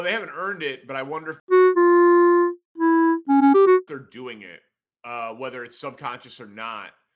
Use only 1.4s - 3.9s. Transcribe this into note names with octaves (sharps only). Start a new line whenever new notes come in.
F#4
F4
E4
C#4
C#4
G4
F#4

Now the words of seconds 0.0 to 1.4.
they haven't earned it, but I wonder if